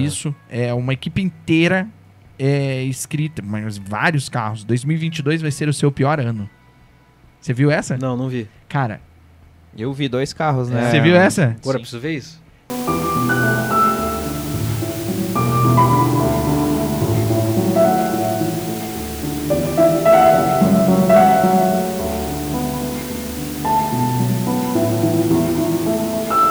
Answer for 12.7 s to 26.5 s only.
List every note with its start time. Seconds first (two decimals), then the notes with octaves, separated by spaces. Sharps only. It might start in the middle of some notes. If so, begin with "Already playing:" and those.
Already playing: B3
12.87 E2 D6
13.15 B2
13.29 F#6
13.43 A3
13.70 A3 E6
13.98 D2
14.25 D3
14.53 A1
14.81 A2
15.08 F#3
15.36 E1 D6
15.64 E2
15.77 B5
15.92 D3
16.19 D2
16.47 D3
16.74 A3
17.01 A1
17.30 A2
17.57 F#3
17.76 E5
17.84 A3 F#5
18.13 A2
18.40 E3
18.68 A3
18.94 D2
19.22 D3
19.50 E2 D5
19.77 E3 E5
20.06 A3 E5
20.13 F#5
20.21 E5
20.33 F#1
20.61 F#2
20.88 F#3
21.09 E5
21.16 F#2 F#5
21.43 F#3
21.72 A3
21.99 D2
22.26 D3
22.54 B3
22.82 B3
23.10 D2
23.37 D3
23.64 A3 A5
23.92 B2
24.19 F#3
24.47 B3
24.75 A2
25.03 E3
25.30 E2
25.58 E3
25.86 A3
26.13 A3
26.30 E6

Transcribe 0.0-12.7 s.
Isso. É uma equipe inteira é, escrita, mas vários carros. 2022 vai ser o seu pior ano. Você viu essa? Não, não vi. Cara. Eu vi dois carros, né? Você viu essa? Agora preciso ver isso.